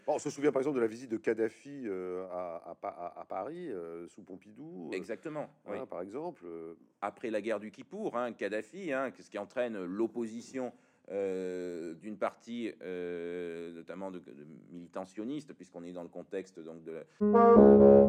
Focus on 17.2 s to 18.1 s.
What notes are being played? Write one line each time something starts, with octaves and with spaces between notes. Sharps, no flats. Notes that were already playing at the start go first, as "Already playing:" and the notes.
Already playing: G#3
A#3
C#2 G#3
C#2